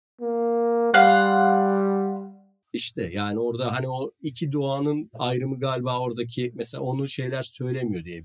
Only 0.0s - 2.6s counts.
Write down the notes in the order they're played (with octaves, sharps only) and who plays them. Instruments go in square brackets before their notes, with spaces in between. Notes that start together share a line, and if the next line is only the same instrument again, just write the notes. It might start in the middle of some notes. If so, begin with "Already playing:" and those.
[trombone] A#3
[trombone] G3 [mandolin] F5 F#5 C6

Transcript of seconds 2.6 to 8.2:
İşte yani orada hani o iki doğanın ayrımı galiba oradaki mesela onu şeyler söylemiyor diye